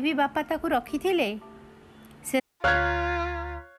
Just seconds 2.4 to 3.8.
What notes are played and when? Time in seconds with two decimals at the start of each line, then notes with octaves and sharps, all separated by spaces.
2.64 D2 F4 C#5 F5 A#5 F#6 G#6 B6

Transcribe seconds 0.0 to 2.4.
ବି ବାପା ତାକୁ ରଖିଥିଲେ ସେ